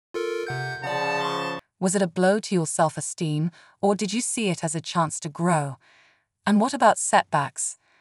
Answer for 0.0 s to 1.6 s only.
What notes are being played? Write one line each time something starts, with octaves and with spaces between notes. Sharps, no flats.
F4 A4 A#4
C3 F#5 G6
C#3 F3 D5 F#5 A5
C6 C#6